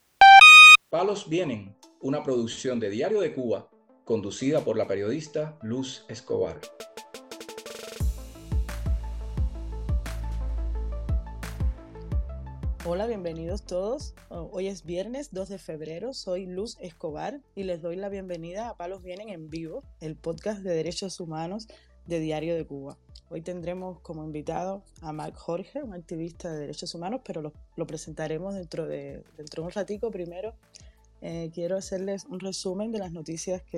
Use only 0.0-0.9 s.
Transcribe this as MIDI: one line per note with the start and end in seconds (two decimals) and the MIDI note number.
0.21 0.39 79
0.41 0.75 87